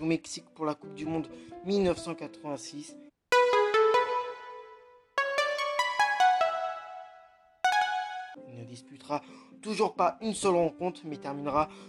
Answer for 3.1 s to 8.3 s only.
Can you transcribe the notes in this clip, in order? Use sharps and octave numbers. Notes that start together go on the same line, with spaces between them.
B4
G#4
A4
B4
C#5
D5
C#6
B5
G#5
F#5
E5
F#5
G#5
F#5